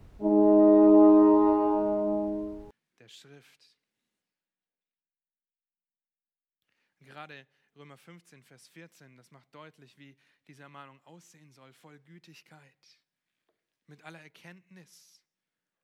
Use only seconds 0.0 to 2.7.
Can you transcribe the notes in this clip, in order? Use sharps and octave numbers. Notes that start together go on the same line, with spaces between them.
G#3 D#4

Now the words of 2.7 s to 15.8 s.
der Schrift. Gerade Römer 15, Vers 14, das macht deutlich, wie diese Ermahnung aussehen soll, voll Gütigkeit, mit aller Erkenntnis,